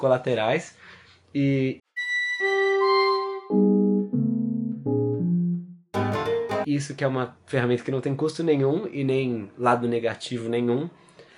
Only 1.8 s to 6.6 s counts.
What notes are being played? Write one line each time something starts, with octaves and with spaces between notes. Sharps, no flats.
B6
G4
C6
G3 B3 D#4 G#4
C#3 A3 B3
A#2 C4 D4 G#4
F3
G#2 G3 B3
E2 D3 F4
A#3
G#3 C4 E4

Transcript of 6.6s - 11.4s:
isso que é uma ferramenta que não tem custo nenhum e nem lado negativo nenhum,